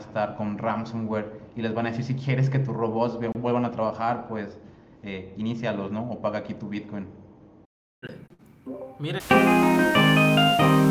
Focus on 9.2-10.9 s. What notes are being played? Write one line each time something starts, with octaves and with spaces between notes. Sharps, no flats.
F3 G#3 C4 G4
G#4
D#4
D#4
D#3 G#3 C4 D5
D#5
F5
D#3 G3 C4 D#5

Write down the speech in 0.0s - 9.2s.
estar con ransomware y les van a decir si quieres que tus robots vuelvan a trabajar, pues eh, inícialos, ¿no? O paga aquí tu Bitcoin. Mire,